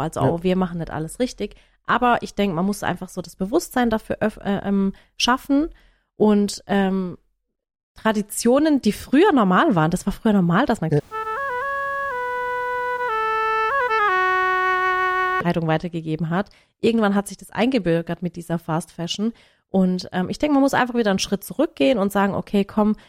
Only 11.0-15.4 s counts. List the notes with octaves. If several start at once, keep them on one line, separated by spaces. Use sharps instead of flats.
A4
A4
C#5
B4
C#5
B4
B4
A4
C#5
B4
A4
G#4
F#4